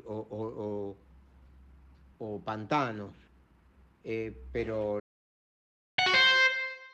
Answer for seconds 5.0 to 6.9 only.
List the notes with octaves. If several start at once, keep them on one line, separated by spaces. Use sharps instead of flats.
F#5
F#4
C5